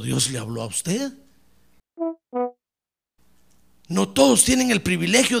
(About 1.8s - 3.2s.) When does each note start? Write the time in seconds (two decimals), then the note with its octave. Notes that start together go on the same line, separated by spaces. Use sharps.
1.99 E4
2.33 B3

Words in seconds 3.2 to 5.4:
no todos tienen el privilegio